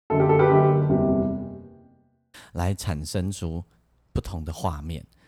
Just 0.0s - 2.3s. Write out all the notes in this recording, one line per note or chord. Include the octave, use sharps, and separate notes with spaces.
F#1 F#2 D3 A4
G4
A4
G4 B4
F#1 F#2 D3
F#1 E2 C3 G3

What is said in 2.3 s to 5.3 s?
来产生出不同的画面。